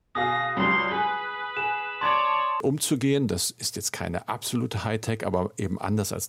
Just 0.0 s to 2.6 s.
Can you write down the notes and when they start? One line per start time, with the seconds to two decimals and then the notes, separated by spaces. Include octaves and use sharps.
0.15 B2 G#4 F5 D#6 A#6
0.56 C#2 F#3 G3 C6
0.91 G#4 B4
1.57 G#4 E7
2.01 C#5 D5 A5 C6 G#6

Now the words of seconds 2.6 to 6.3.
umzugehen? Das ist jetzt keine absolute Hightech, aber eben anders als